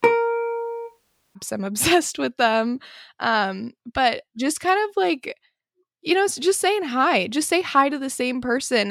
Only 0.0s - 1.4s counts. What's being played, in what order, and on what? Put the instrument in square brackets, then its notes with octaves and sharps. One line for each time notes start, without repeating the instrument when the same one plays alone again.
[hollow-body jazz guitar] A#4